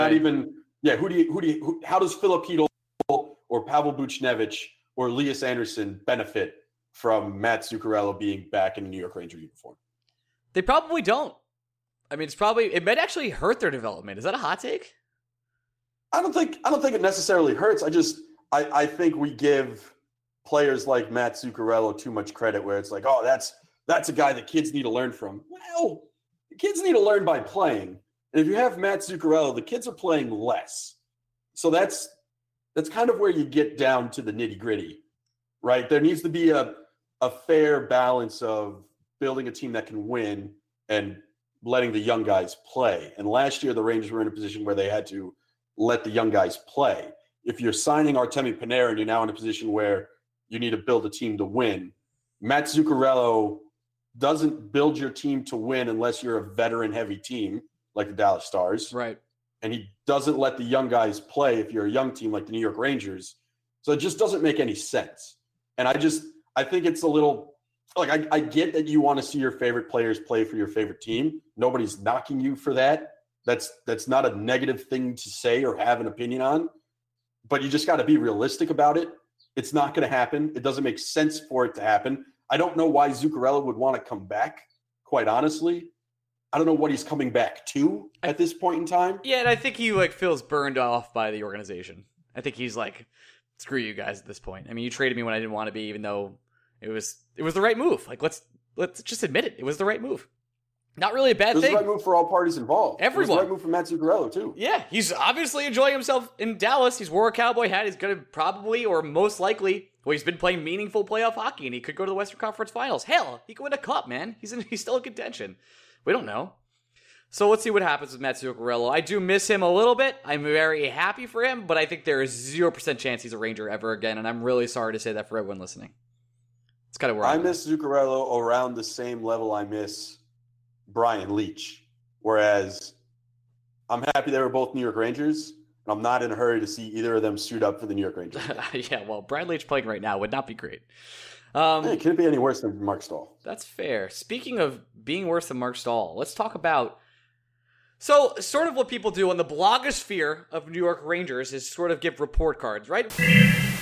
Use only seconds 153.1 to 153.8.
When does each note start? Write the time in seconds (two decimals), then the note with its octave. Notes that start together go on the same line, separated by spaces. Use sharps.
153.19 E3
153.23 F3
153.28 G3
153.32 C3